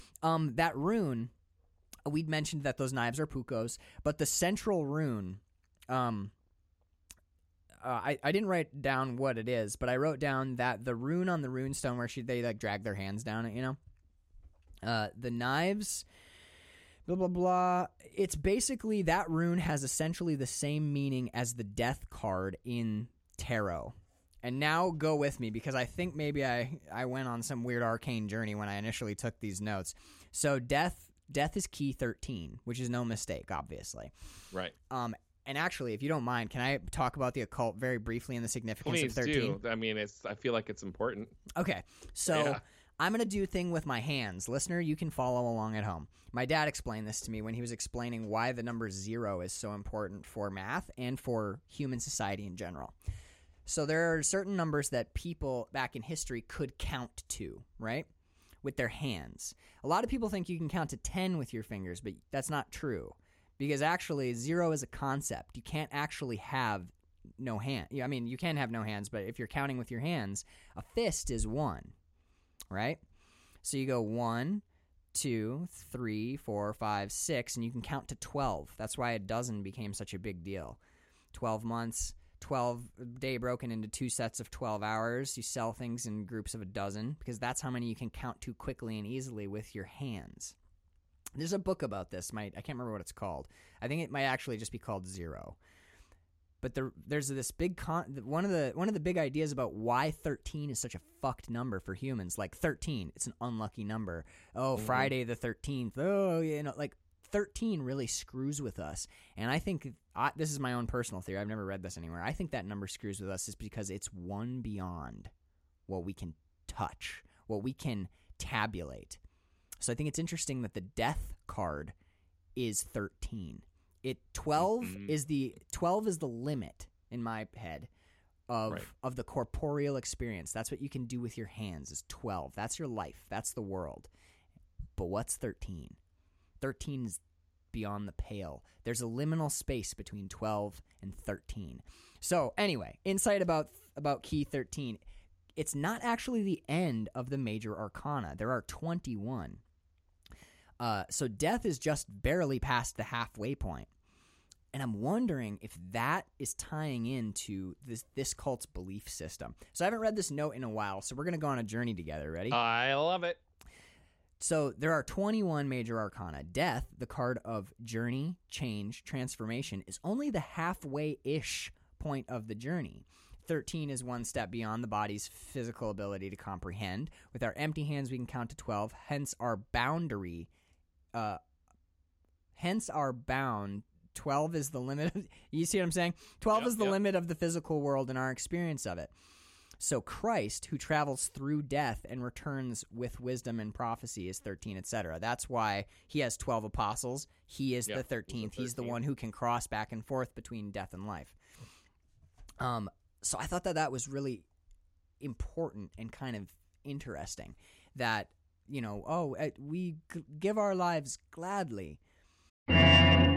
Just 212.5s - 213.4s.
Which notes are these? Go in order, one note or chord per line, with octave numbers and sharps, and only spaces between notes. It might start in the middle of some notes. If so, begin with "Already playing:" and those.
F2 C#3 E3 F3 B3 C#4 F7